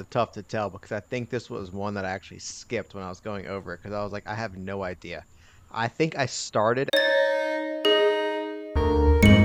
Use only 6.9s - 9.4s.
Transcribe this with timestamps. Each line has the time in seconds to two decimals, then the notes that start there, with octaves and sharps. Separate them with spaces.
6.93 D#4 C#5 A6
7.85 D#4 G#4
8.76 D2 A#4
9.23 F2 G#2 D#4 C#7 F#7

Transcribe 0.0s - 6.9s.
the tough to tell because I think this was one that I actually skipped when I was going over it because I was like I have no idea. I think I started